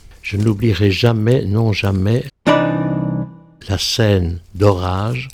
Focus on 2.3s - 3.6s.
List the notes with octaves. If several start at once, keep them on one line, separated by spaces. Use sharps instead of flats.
C2 E3 D4 D#4 D5 B5